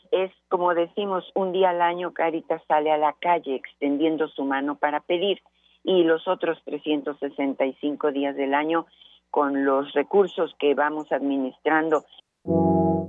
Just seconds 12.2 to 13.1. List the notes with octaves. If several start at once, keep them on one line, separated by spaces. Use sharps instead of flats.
F#2 E3